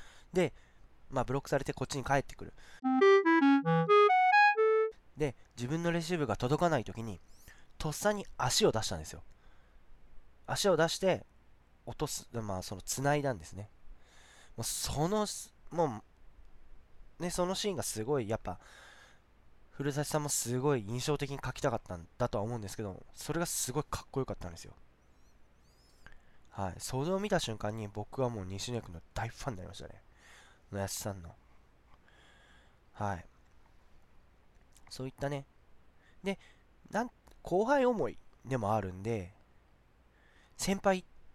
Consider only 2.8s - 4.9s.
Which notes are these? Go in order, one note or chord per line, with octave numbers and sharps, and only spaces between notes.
C4
G4
E4
C#4
E3
G#4
F#5
G#5
A4